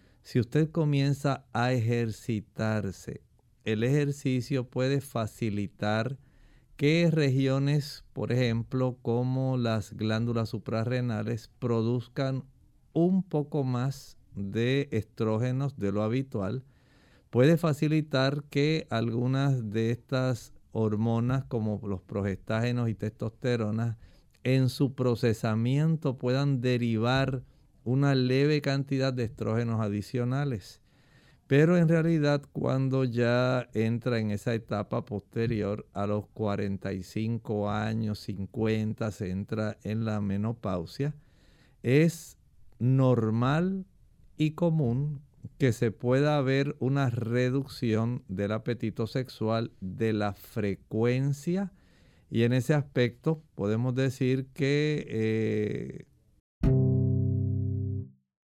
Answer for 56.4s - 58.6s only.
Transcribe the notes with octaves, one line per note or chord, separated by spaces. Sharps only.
G2 C3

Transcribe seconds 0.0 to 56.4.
si usted comienza a ejercitarse. El ejercicio puede facilitar que regiones, por ejemplo, como las glándulas suprarrenales, produzcan un poco más de estrógenos de lo habitual, puede facilitar que algunas de estas hormonas como los progestágenos y testosterona en su procesamiento puedan derivar una leve cantidad de estrógenos adicionales. Pero en realidad cuando ya entra en esa etapa posterior a los 45 años, 50, se entra en la menopausia, es normal y común que se pueda ver una reducción del apetito sexual, de la frecuencia, y en ese aspecto podemos decir que eh,